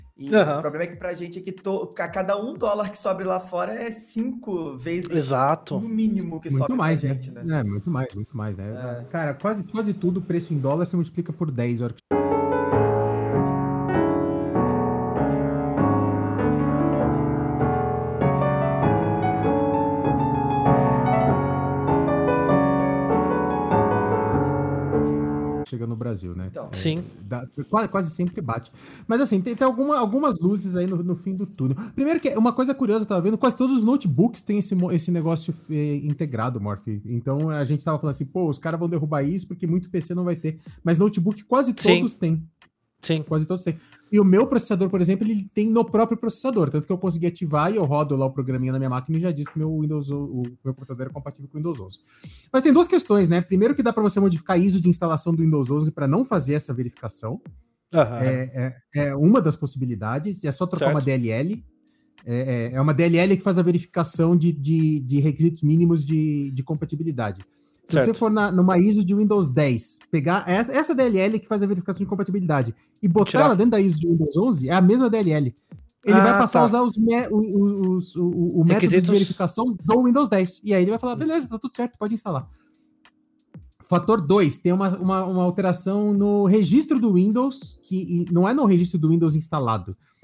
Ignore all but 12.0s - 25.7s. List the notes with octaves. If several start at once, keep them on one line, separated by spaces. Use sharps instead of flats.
F#2 D3 G#3 G#4
A4
B4
A1 A2 G#3 G#4
C#2 C#3 F#3
F#4
F#2 D3 G#3 E4
E1 E2 B2 F#3 A3
D2 C#3 G#3 D4
G#1 G#2 F#3 C#4
D2 D3 A3 B3
C#4
D4
E4
D4
E1 D2 D3 E4
E2 B2 A3
C#2 C#3 F#3 C#5
D5
E5
A1 G#2 E3 G#5
G#5
F#5
F#2 D3 A3 G#5
A5
E1 D2 C#3 G#5
A5
G#5
G#5
C#2 B2 F#3 A3
A5
F#5
E5
F#5
F#1 F#2 C#3 F#3
E2 C#3 E3 G#3 A5
D5
B4
C#2 C#3 F#3 D5
C#5
E2 D3 F#3 A3 A4
B4
G#5
A1 G#2 F#3 A5
B4
A4
F#1 F#2 D3
D2 D3 A3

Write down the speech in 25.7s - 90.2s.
chega no Brasil, né? Então, é, Sim. Dá, quase, quase sempre bate. Mas assim, tem, tem alguma, algumas luzes aí no, no fim do túnel. Primeiro que uma coisa curiosa, eu tava vendo, quase todos os notebooks têm esse, esse negócio eh, integrado, Morph. Então a gente tava falando assim, pô, os caras vão derrubar isso porque muito PC não vai ter. Mas notebook quase todos Sim. têm. Sim. Quase todos têm. E o meu processador, por exemplo, ele tem no próprio processador. Tanto que eu consegui ativar e eu rodo lá o programinha na minha máquina e já disse que meu Windows, o meu computador é compatível com o Windows 11. Mas tem duas questões, né? Primeiro que dá para você modificar ISO de instalação do Windows 11 para não fazer essa verificação. Uhum. É, é, é, uma das possibilidades. É só trocar certo. uma DLL. É, é, é, uma DLL que faz a verificação de, de, de requisitos mínimos de, de compatibilidade. Se certo. você for na, numa ISO de Windows 10, pegar essa, essa DLL que faz a verificação de compatibilidade e botar Tirar. ela dentro da ISO de Windows 11, é a mesma DLL. Ele ah, vai passar tá. a usar os, me, os, os, o, o método de verificação do Windows 10. E aí ele vai falar: beleza, tá tudo certo, pode instalar. Fator 2, tem uma, uma, uma, alteração no registro do Windows, que não é no registro do Windows instalado.